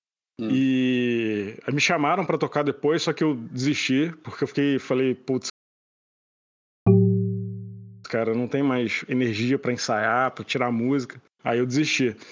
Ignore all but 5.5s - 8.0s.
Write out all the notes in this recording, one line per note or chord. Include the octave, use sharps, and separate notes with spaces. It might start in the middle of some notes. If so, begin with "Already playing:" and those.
A2 F#3 G4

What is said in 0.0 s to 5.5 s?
Hum. E me chamaram para tocar depois, só que eu desisti, porque eu fiquei, falei, putz,